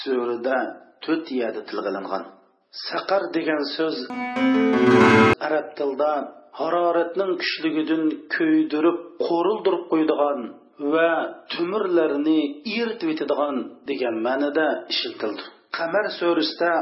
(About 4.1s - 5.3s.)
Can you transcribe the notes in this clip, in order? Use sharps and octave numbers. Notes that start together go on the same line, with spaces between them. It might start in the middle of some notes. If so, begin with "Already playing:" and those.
Already playing: B3
C4
A3
B2
B2
A2
G2
A2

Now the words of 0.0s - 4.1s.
surada to'rt saqar degan so'z